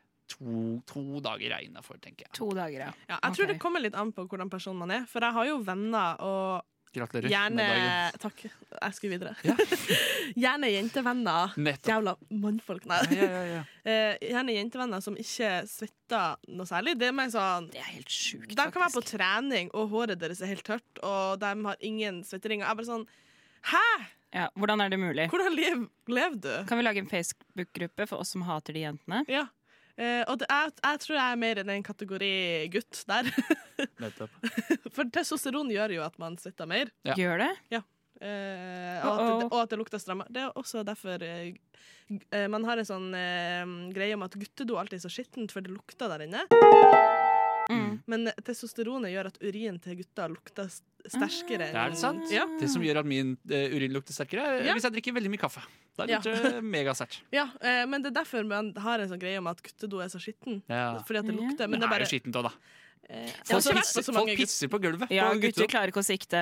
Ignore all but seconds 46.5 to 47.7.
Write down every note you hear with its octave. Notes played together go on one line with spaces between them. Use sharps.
A#4
G#4
A5
G5
E5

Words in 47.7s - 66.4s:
Mm. Men testosteronet gjør at urin til gutter lukter sterkere. Er det sant? Ja. Det som gjør at min uh, urin lukter sterkere, er Ja. hvis jeg drikker veldig mye kaffe. Da er det det megasterkt. ja uh, men det er derfor man har en sånn greie om at guttedo er så skitten. Ja. Fordi at det lukter. Men det er bare skittent òg, da. Eh, Folk, pisser, så folk pisser på gulvet. Ja, på gutter klarer ikke å sikte.